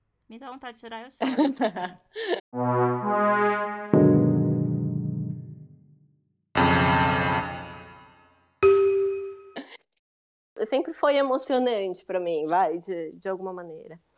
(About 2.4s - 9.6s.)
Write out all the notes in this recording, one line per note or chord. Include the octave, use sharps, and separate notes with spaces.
B2
G#3
G2 B2 D3 D#3 F#3 G#3
B1 F2 C#3
G4